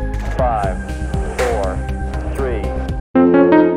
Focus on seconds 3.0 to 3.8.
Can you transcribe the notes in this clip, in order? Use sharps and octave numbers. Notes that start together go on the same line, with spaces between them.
F2 C4
C#4
D#4